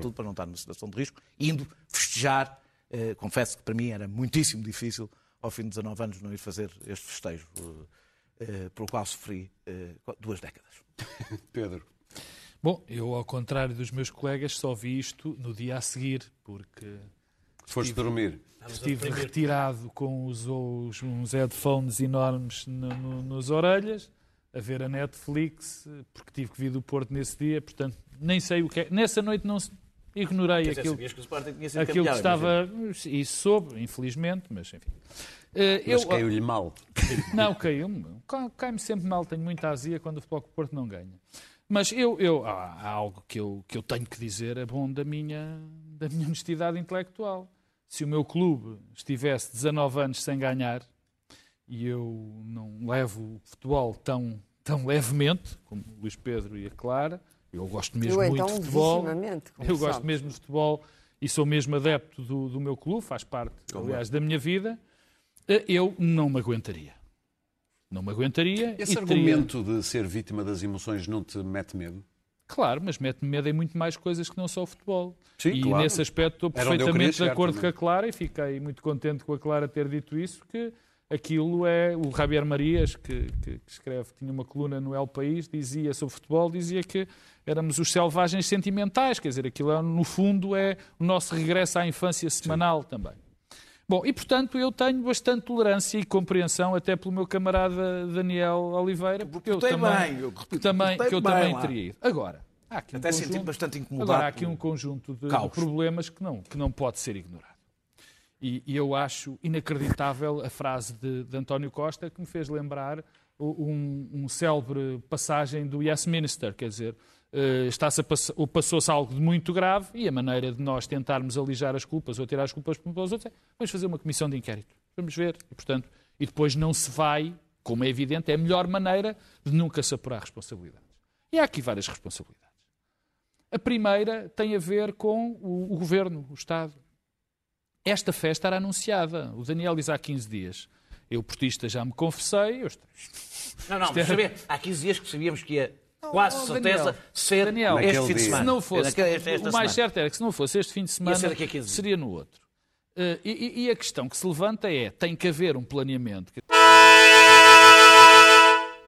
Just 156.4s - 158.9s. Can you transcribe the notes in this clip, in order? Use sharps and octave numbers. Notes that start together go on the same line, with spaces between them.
E4 A4 B4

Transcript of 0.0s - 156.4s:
tudo para não estar numa situação de risco, indo festejar. Eh, confesso que para mim era muitíssimo difícil ao fim de 19 anos não ir fazer este festejo eh, pelo qual sofri eh, duas décadas. Pedro. Bom, eu, ao contrário dos meus colegas, só vi isto no dia a seguir, porque Foste dormir. estive retirado com os, os- uns headphones enormes no- no- nas orelhas, a ver a Netflix, porque tive que vir do Porto nesse dia, portanto, nem sei o que é. Nessa noite não ignorei aquilo, que o Sporting tinha sido aquilo que campeão, estava. Isso soube, infelizmente, mas enfim. Eh, Mas eu- caiu-lhe mal. não, caiu-me. Cai- Cai-me sempre mal, tenho muita azia quando o Futebol Clube do Porto não ganha. Mas eu, eu, há, há algo que eu, que eu tenho que dizer é bom da minha, da minha honestidade intelectual. Se o meu clube estivesse 19 anos sem ganhar e eu não levo o futebol tão, tão levemente, como o Luís Pedro e a Clara, eu gosto mesmo Eu muito então, de futebol. como Eu gosto sabes. mesmo de futebol e sou mesmo adepto do, do meu clube, faz parte, aliás, da minha vida. Eh, Eu não me aguentaria. Não me aguentaria. Esse e teria- argumento de ser vítima das emoções não te mete medo? Claro, mas mete-me medo em muito mais coisas que não só o futebol. Sim, e claro. nesse aspecto estou perfeitamente de acordo também. com a Clara e fiquei muito contente com a Clara ter dito isso, que aquilo é... O Javier Marias, que, que- que escreve, tinha uma coluna no El País, dizia sobre futebol, dizia que éramos os selvagens sentimentais, quer dizer, aquilo é, no fundo é o nosso regresso à infância semanal também. Bom, e portanto eu tenho bastante tolerância e compreensão até pelo meu camarada Daniel Oliveira, porque eu também, bem, eu repito, também, que eu também lá. teria ido. Agora, há aqui um Até conjunto, bastante incomodado agora há aqui um conjunto de, de problemas que não, que não pode ser ignorado. E, e eu acho inacreditável a frase de, de António Costa que me fez lembrar um, um célebre passagem do Yes Minister, quer dizer, eh, está-se passou-se algo de muito grave e a maneira de nós tentarmos alijar as culpas ou tirar as culpas uns pelos outros é vamos fazer uma comissão de inquérito. Vamos ver. E, portanto, e depois não se vai, como é evidente, é a melhor maneira de nunca se apurar responsabilidades. E há aqui várias responsabilidades. A primeira tem a ver com o, o governo, o Estado. Esta festa era anunciada. O Daniel diz há 15 dias. Eu, portista, já me confessei. Eu. Não, não, é- mas sabia, há 15 dias que sabíamos que ia quase oh, certeza Daniel, ser Daniel, este fim de semana. Se não fosse, Naquele- esta- esta o mais semana. certo era que se não fosse este fim de semana, ser daqui a 15 dias. seria no outro. E, e- e a questão que se levanta é, tem que haver um planeamento, quer